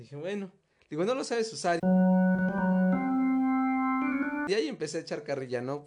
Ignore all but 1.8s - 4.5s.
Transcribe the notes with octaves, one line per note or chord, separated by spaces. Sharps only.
F#3
F#3
G3
F#3
C4
D4
C#4
D4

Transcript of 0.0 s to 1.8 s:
Dije, bueno, Digo, no lo sabes usar.